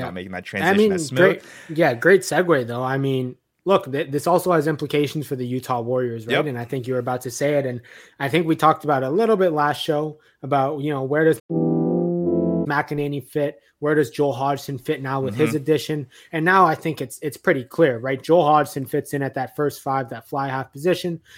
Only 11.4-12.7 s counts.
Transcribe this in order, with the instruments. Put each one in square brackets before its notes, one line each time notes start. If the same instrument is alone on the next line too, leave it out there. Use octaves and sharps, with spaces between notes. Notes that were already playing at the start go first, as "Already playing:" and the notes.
[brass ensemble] B1 B2 B3 D4 G4 [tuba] E3
[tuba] F3
[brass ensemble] F2 E3 A3 E4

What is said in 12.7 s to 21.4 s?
McEnany fit? Where does Joel Hodgson fit now with mm-hmm. his addition? And now I think it's it's pretty clear, right? Joel Hodgson fits in at that first five, that fly half position,